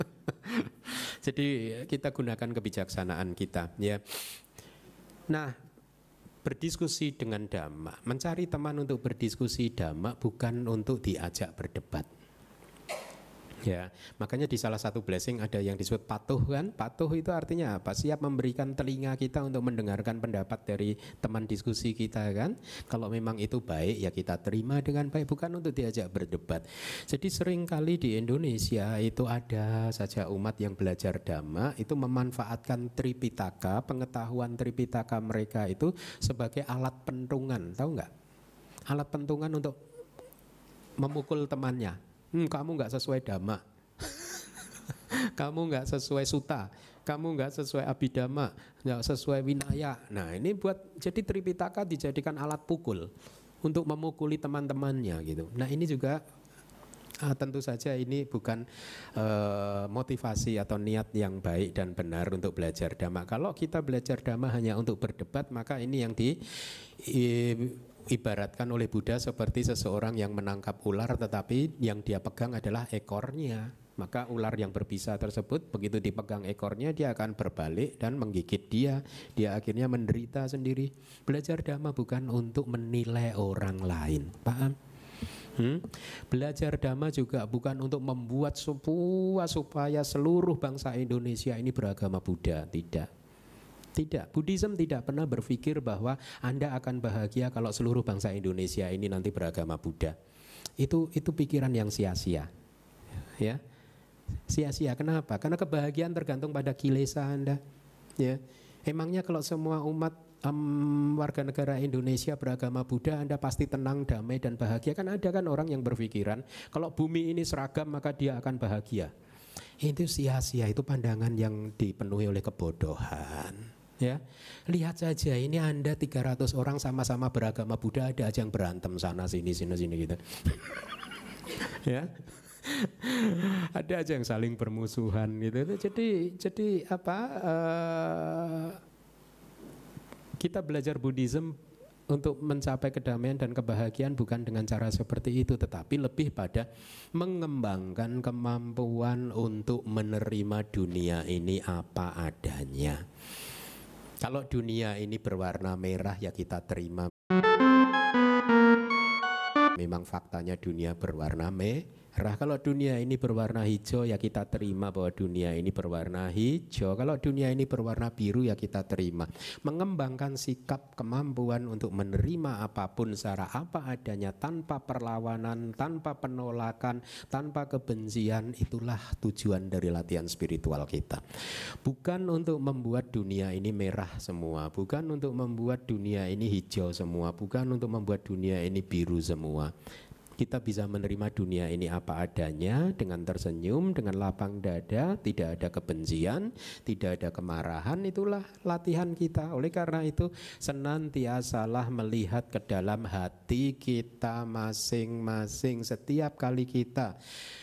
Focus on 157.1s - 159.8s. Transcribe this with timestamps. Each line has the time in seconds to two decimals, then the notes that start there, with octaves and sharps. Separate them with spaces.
157.30 F#3
157.43 A4
157.60 C4
157.93 G#5
158.14 B3
158.49 A#3
158.90 C#6
159.23 F#5
159.56 D4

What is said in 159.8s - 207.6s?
Memang faktanya dunia berwarna merah merah. Kalau dunia ini berwarna hijau ya kita terima bahwa dunia ini berwarna hijau. Kalau dunia ini berwarna biru ya kita terima. Mengembangkan sikap kemampuan untuk menerima apa pun secara apa adanya tanpa perlawanan, tanpa penolakan, tanpa kebencian itulah tujuan dari latihan spiritual kita. Bukan untuk membuat dunia ini merah semua, bukan untuk membuat dunia ini hijau semua, bukan untuk membuat dunia ini biru semua kita bisa menerima dunia ini apa adanya dengan tersenyum, dengan lapang dada, tidak ada kebencian, tidak ada kemarahan, itulah latihan kita. Oleh karena itu senantiasalah melihat ke dalam hati kita masing-masing setiap kali kita